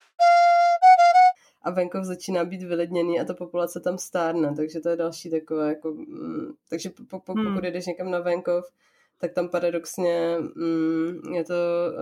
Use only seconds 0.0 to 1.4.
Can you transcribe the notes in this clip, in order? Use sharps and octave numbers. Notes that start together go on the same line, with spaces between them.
F5
F#5
F5
F#5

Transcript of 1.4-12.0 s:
a venkov začíná být vyledněný a ta populace tam stárne, takže to je další takové, jako, mm, takže po, po, hmm. pokud jdeš někam na venkov, tak tam paradoxně mm, je to,